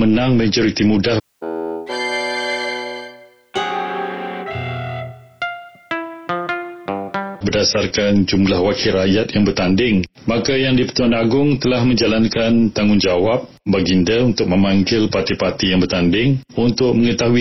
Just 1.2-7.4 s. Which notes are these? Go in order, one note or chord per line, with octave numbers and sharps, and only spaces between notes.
E2
B2 D5 G6 C7
F#3 C4 G4 G#4 F#5
F2 B2 E5 F5
F5
E4
F3
F4
G2
G3